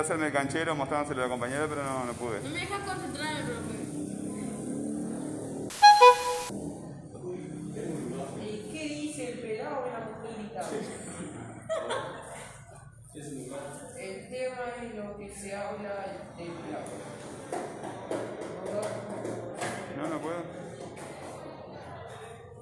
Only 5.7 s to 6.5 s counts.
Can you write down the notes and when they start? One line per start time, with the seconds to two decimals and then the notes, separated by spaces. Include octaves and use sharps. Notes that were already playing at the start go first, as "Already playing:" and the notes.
5.83 G#5
6.02 B4